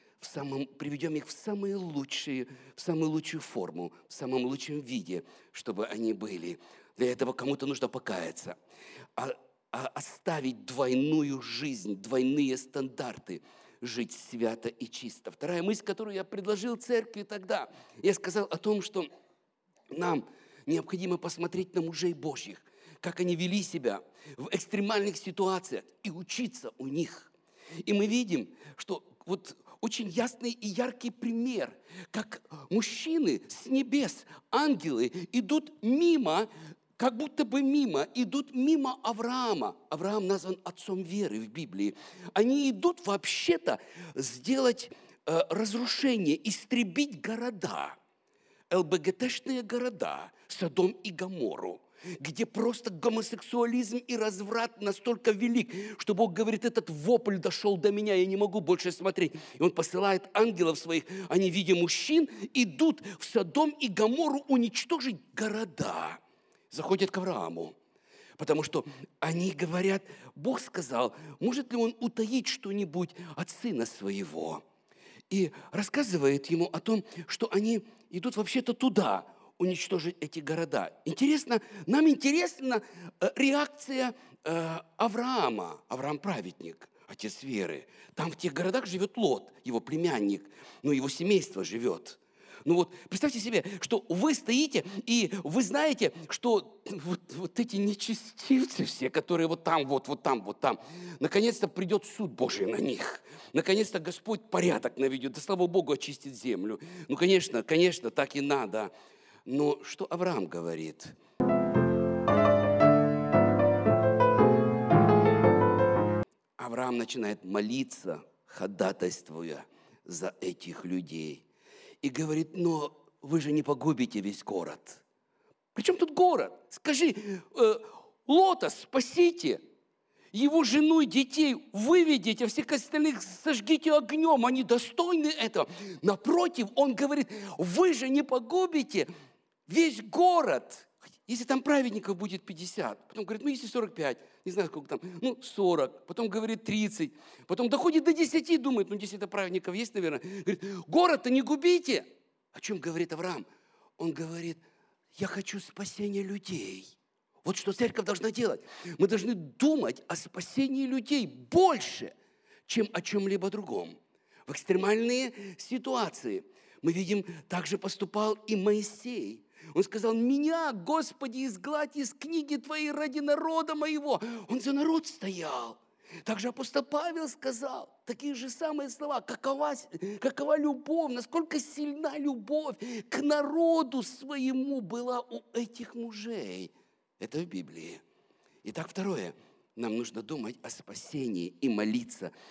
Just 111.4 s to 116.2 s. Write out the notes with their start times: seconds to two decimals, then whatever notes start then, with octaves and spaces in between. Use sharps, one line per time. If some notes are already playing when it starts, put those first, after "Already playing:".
Already playing: C3 F3 G#3 B3
111.49 E5
111.74 F2 C3 F3 A3 C5
112.27 G#2 G#3 D4 D5
112.37 E5
112.45 D5
112.63 D5
112.80 D3 A3 D4 E5
113.32 G#2 F3 B3 D4 E5
113.59 D5
113.86 A2 F3 A3 E5
114.03 C5
114.20 B4
114.37 B2 A3 C4 G#4
114.90 A2 E3 G#3 F4
115.09 G#4
115.25 A4
115.43 G#2 F3 B3 D4 A4
115.61 B4
115.78 C5
115.96 G#2 F3 G#3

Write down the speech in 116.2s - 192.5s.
Авраам начинает молиться, ходатайствуя за этих людей. И говорит, но вы же не погубите весь город. Причем тут город? Скажи, э, Лота спасите, его жену и детей выведите, а всех остальных сожгите огнем, они достойны этого. Напротив, он говорит, вы же не погубите весь город. Если там праведников будет 50, потом говорит, ну если 45, не знаю сколько там, ну 40, потом говорит 30, потом доходит до 10, думает, ну 10 праведников есть, наверное. Говорит, город-то не губите. О чем говорит Авраам? Он говорит, я хочу спасения людей. Вот что церковь должна делать. Мы должны думать о спасении людей больше, чем о чем-либо другом. В экстремальные ситуации мы видим, также поступал и Моисей. Он сказал, меня, Господи, изгладь из книги Твоей ради народа моего. Он за народ стоял. Также апостол Павел сказал такие же самые слова. Какова, какова любовь, насколько сильна любовь к народу своему была у этих мужей. Это в Библии. Итак, второе. Нам нужно думать о спасении и молиться,